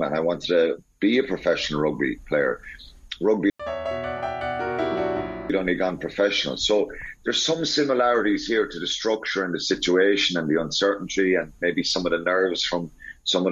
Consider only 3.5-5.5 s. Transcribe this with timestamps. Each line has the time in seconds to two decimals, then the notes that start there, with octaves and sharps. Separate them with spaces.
3.59 D5
3.66 E2 C#5 E5
3.85 C#5 E5
3.91 B2
4.04 D5 F#5
4.17 E2
4.23 E5 G5
4.41 B2 D5 F#5
4.59 F#4 A#4
4.67 B2
4.79 E4 G4
4.92 F#3
4.97 D4 F#4
5.16 A#1 E4